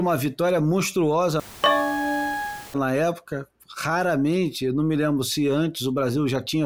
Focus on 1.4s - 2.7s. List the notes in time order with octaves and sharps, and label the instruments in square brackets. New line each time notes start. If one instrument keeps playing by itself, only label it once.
[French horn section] D4 [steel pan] D5 [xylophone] E5 C#6 [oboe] G#5